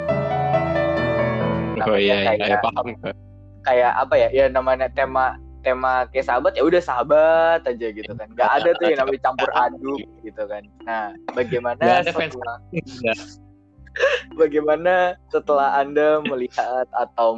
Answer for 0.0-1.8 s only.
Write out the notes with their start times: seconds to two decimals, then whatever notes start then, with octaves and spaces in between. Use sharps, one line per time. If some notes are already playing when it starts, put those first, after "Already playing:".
Already playing: E2 D5
0.08 C#3 G3 E5
0.31 F#5
0.53 E2 E5
0.75 D5
0.97 B2 A3 D5
1.19 C#5
1.40 E2 B4